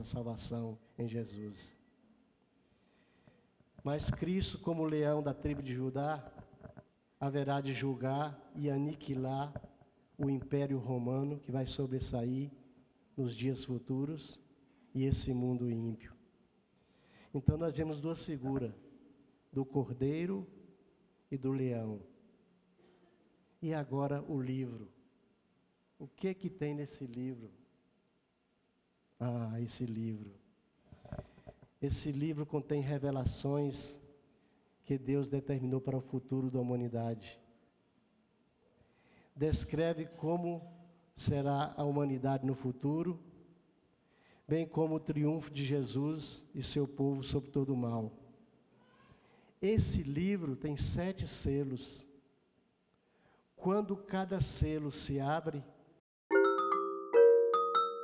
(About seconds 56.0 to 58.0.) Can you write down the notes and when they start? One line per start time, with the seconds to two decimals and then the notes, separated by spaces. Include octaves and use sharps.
56.31 E4 G4 C5
56.44 E6
56.58 D#6
56.72 D6
57.13 F4 A#4 C#5
57.54 D#6
57.75 E6